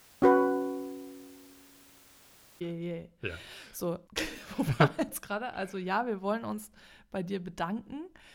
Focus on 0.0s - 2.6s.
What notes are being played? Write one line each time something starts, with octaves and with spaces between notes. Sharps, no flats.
C#4 F#4 B4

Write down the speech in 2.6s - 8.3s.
Yeah, yeah. Ja. So, wo war jetzt gerade? Also ja, wir wollen uns bei dir bedanken